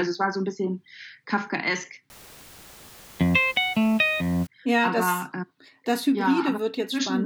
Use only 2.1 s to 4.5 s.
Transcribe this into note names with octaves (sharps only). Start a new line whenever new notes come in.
F2
C5
F#5
A3
D#5
F2